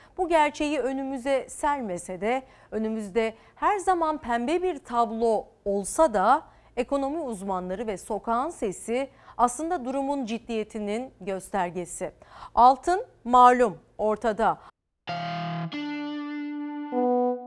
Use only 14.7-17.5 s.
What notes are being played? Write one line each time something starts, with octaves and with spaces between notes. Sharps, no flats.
E3 F5
D4
B3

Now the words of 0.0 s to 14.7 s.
bu gerçeği önümüze sermese de önümüzde her zaman pembe bir tablo olsa da ekonomi uzmanları ve sokağın sesi aslında durumun ciddiyetinin göstergesi. Altın malum ortada.